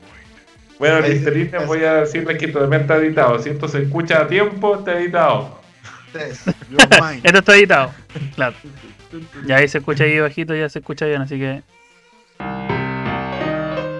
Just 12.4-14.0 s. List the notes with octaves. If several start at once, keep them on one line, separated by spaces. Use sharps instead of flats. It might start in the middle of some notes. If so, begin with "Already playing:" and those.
Already playing: C2 D#3
C3
C2
C#5
D#3 D#5
C#5
C5